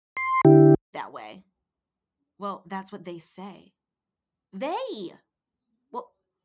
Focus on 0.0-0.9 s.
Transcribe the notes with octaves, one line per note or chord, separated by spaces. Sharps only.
C6
D3 E4 G4